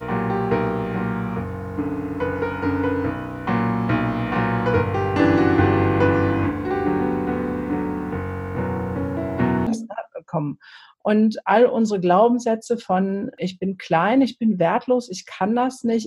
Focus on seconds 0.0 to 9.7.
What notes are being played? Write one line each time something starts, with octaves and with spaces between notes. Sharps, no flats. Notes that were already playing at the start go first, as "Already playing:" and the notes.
Already playing: B1 A#4
A#2 F#3 G4
G4
B1 A#4
A#2 F#3
F#1
F#2 D3
F#1 B4
A#4
F#2 D3 A#4
B4
B1
A#2 F#3
B1
A#2 F#3
B4
G1 A#4
G4
F#2 E3 D4
F#4
G1 G4
F#2 E3 B4
D2
F#4
G4
D3 F#3
B3
D2 B3
D3 F#3
F#1
E2 B2 F#3
F#1 C#4
E4
E2 B2 F#3 F#4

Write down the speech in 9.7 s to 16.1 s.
das, ne, kommen. Und all unsere Glaubenssätze von, ich bin klein, ich bin wertlos, ich kann das nicht,